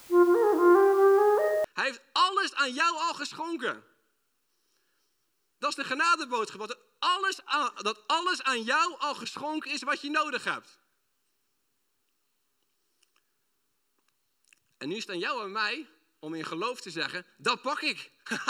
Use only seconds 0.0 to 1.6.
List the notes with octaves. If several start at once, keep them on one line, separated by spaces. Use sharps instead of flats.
F4
F4
A#4
G#4
D#4
F4
G4
G4
G#4
D#5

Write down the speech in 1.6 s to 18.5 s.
Hij heeft alles aan jou al geschonken. Dat is de genadeboodschap. Dat alles, aan, dat alles aan jou al geschonken is wat je nodig hebt. En nu is het aan jou en mij om in geloof te zeggen, dat pak ik.